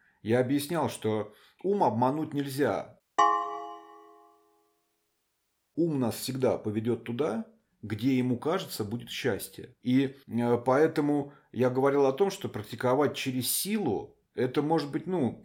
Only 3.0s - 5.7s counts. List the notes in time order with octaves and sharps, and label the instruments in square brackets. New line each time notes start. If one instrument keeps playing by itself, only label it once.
[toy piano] E4 G#4 F5 G#5 C6 C#6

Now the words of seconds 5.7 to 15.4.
Ум нас всегда поведет туда, где ему кажется будет счастье. И э, поэтому я говорил о том, что практиковать через силу это может быть, ну,